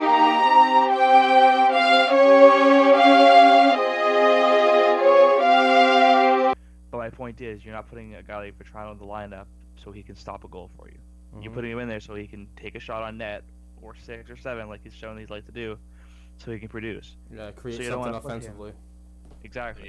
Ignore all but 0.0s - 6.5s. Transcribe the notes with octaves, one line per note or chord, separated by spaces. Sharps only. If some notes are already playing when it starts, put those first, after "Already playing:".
Already playing: A#3 D#4 G4
A#5
C4 G4
G5
F5
C#4 G4 C#5
F5
C4 F4 G#4 D#5
C#5
C4 G4 F5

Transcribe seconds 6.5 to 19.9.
But my point is, you're not putting a guy like Vatrano in the lineup so he can stop a goal for you. Mm-hmm. You're putting him in there so he can take a shot on net or six or seven, like he's shown he's like to do, so he can produce. Yeah, create so something offensively. Exactly.